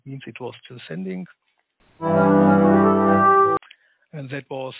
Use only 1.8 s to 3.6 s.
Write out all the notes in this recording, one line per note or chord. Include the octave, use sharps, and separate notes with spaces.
G2 E3 G3 E4
C#4
E4
D4
B3
C#4
E4
F#4
G4
A4
G4
G4
A2 E3